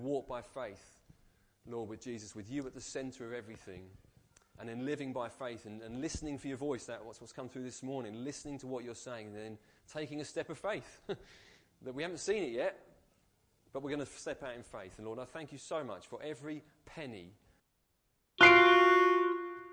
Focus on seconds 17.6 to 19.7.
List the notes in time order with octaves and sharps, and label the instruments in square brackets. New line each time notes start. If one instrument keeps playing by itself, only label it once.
[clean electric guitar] F4 [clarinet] F#4 [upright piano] F#6 C7 D7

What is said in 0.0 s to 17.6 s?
walk by faith, Lord, with Jesus, with you at the center of everything. And then living by faith and, and listening for your voice, that what's, what's come through this morning, listening to what you're saying, and then taking a step of faith that we haven't seen it yet, but we're going to step out in faith. And Lord, I thank you so much for every penny